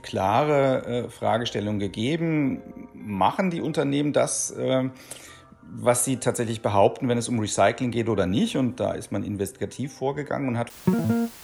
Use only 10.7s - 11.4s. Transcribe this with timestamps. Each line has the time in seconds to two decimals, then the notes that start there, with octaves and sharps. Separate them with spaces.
10.87 F#3
10.93 A#3
10.98 E3
11.04 A2
11.10 A#3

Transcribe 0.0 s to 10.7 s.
klare äh, Fragestellung gegeben. Machen die Unternehmen das? Äh, was sie tatsächlich behaupten, wenn es um Recycling geht oder nicht. Und da ist man investigativ vorgegangen und hat